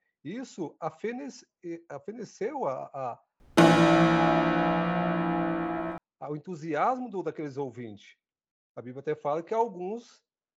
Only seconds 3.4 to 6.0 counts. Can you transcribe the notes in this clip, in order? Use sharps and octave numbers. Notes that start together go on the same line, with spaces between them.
A#1 E3